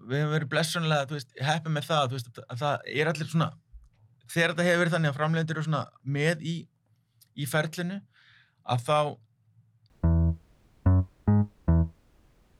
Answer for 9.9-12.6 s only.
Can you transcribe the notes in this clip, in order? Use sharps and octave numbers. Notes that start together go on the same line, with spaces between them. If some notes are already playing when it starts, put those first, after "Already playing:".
E2
F#2
G#2
E2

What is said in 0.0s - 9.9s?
verið blessunlega, heppin með það þú veist, að það er allir svona þegar þetta hefur verið þannig að framleiðendur eru svona með í, í ferlinu að þá